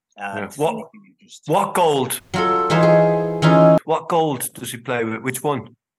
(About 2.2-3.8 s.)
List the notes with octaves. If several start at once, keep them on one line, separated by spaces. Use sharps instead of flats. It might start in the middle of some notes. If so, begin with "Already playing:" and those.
F#3 F4 A4
E3 D#4 F4 C5 C#5
G#4
E3 C#4 D#4 F4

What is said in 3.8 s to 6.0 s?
What gold does he play with? Which one?